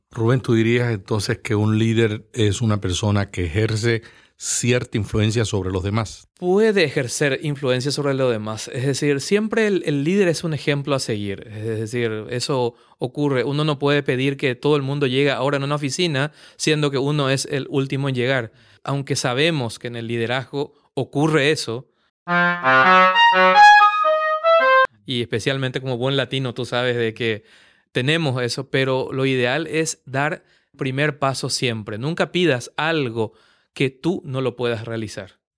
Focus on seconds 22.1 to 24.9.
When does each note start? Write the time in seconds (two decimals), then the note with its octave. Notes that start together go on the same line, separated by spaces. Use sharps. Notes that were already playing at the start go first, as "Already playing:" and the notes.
22.29 F3
22.64 C3
22.83 F#3
23.14 A#5
23.34 F#3
23.55 G#5
23.80 D#6
24.04 D#5
24.44 E5
24.60 C5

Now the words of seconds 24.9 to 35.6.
y especialmente como buen latino tú sabes de que tenemos eso, pero lo ideal es dar primer paso siempre. Nunca pidas algo que tú no lo puedas realizar.